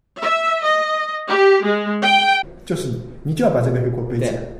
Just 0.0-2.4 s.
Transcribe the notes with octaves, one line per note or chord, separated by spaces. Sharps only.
E5
D#5
G4
G#3
G5